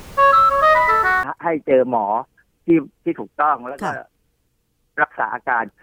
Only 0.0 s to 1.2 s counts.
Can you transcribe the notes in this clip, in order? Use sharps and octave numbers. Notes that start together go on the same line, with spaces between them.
C#5
E6
C#5
D#5
B5
A4
F#4